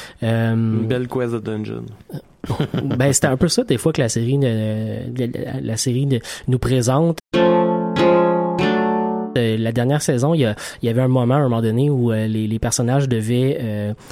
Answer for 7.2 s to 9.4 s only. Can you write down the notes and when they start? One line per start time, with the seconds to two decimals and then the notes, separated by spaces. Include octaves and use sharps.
7.34 F3 A3 C#4
7.96 F3 G#3 C#4
8.59 F#3 A3 D4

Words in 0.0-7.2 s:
Euh, Une belle quest de dungeon. Ben c'était un peu ça des fois que la série ne- la, la série nous présente.